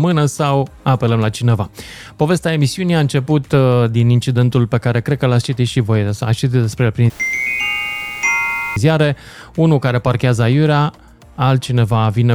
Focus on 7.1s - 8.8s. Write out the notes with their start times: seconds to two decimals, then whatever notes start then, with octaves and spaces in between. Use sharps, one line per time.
7.20 C7
7.33 C#7
7.47 D#7
7.60 G#5 D#6 G6 C#7 F7
8.23 A#5 C#6 F6 C7 D#7